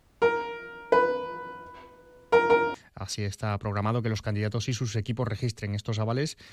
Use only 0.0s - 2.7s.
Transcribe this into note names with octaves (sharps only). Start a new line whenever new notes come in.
A#4
B4
A#4
A#4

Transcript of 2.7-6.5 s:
así está programado, que los candidatos y sus equipos registren estos avales,